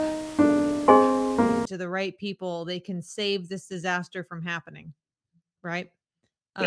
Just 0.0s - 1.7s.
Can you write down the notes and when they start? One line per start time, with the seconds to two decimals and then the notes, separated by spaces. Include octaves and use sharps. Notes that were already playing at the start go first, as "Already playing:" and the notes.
Already playing: D#4
0.39 D4
0.88 C4 G#4 D#5 G#5 C6
1.38 A#3